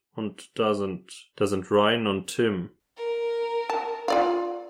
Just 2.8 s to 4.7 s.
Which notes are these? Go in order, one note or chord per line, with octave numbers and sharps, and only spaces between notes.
A#4
A5
F4 D5 F5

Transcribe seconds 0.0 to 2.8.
Und da sind, da sind Ryan und Tim.